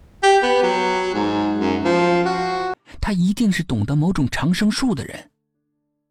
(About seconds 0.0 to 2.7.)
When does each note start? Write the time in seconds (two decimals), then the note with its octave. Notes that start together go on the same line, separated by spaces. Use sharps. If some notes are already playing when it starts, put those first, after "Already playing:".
0.23 G4
0.43 B3
0.63 F#3
1.14 G#2
1.60 F#2
1.85 F3
2.25 F#4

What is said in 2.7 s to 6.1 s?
他一定是懂得某种长生术的人。